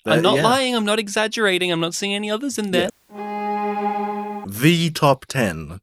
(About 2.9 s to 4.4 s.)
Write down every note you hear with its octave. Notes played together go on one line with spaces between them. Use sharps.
G#3 G#4